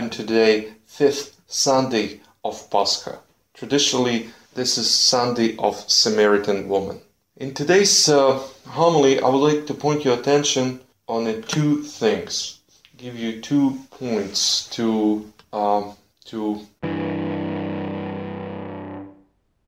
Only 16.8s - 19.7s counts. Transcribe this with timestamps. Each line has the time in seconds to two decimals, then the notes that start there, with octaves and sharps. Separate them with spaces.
16.83 G2 E3